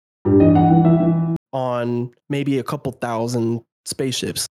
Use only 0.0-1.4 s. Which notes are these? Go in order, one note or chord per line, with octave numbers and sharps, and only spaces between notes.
G2 G4
E3 D#5
E3 F#5
E3
E3 E5
E3